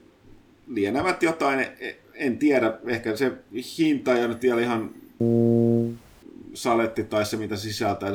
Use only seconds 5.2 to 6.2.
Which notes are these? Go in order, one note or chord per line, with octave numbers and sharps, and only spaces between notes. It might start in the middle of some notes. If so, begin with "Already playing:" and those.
Already playing: A#2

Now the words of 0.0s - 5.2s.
lienevät jotain, en tiedä, ehkä se hinta ei nyt vielä ihan